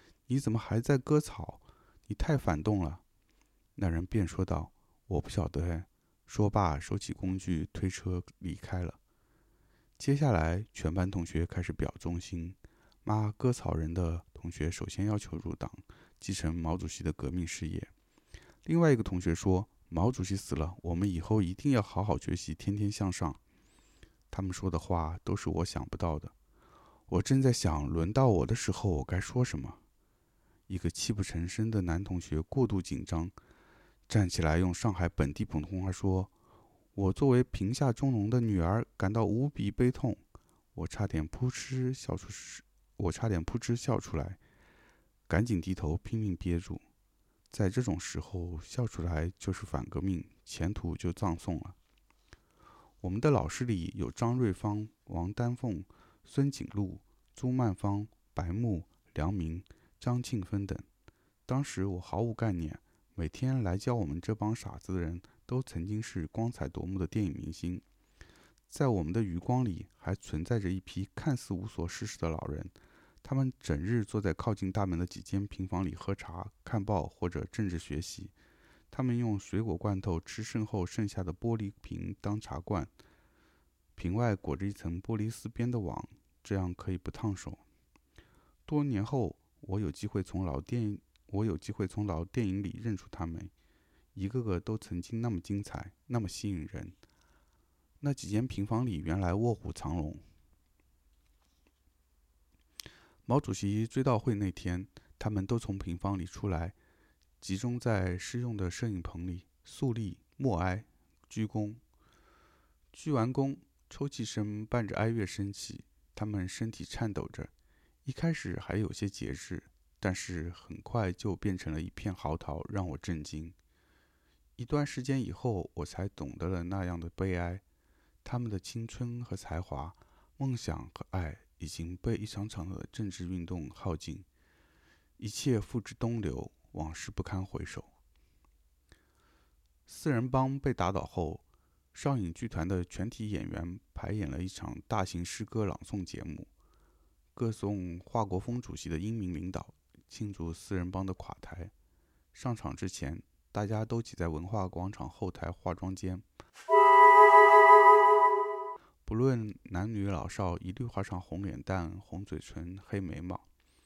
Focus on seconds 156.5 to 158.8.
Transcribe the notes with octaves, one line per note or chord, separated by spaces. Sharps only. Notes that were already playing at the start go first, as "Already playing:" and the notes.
G4 G#4 E5 B5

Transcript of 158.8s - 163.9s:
不论男女老少，一律画上红脸蛋、红嘴唇、黑眉毛。